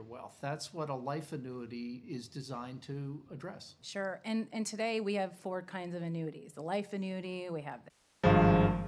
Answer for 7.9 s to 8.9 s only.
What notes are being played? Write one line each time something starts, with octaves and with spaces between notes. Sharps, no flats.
G#1 G2 F3 G#3